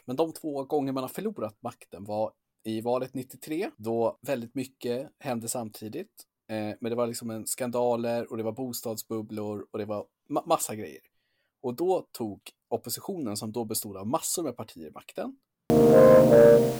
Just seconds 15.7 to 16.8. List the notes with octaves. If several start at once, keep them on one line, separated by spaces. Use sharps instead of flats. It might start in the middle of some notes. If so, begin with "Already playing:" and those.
Already playing: D2 C3 D#3 A#3
C5 D#5
A#4 D5